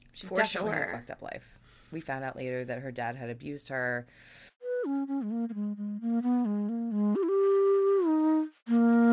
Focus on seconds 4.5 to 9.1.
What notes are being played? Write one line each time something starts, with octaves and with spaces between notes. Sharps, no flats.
B4
C#4
C#4
G#3
A#3
A#3
G#3
G#3
A#3
B3
G#3
A#3
G#3
G4
E4
G4
D#4
A#3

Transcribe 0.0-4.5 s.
She For definitely had a fucked up life. We found out later that her dad had abused her.